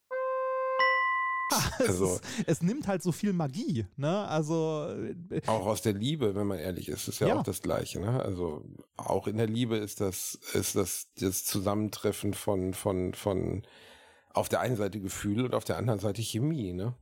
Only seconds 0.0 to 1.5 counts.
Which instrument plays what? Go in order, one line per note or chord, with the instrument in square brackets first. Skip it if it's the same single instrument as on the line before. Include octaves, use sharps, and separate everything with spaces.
[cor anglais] C5
[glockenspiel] C6 B6